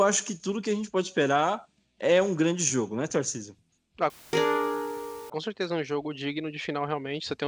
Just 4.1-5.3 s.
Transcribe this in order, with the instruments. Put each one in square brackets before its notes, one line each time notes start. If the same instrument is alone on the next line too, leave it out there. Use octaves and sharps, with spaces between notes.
[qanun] D4 G#4 A#4